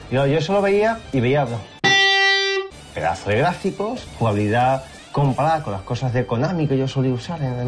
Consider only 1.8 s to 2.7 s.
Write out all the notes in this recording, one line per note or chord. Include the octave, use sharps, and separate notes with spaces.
G4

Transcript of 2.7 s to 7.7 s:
pedazos de gráficos, jugabilidad comparada con las cosas de Konami que yo solía usar en